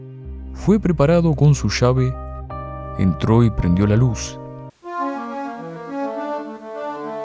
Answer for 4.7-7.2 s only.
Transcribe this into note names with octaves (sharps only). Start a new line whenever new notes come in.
F4
C#4
A#3
C#4
A#3
E3
A#3
C#4
A3
D4
A3
A3
A3
D4
D3
A3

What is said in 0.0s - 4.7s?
Fue preparado con su llave, entró y prendió la luz.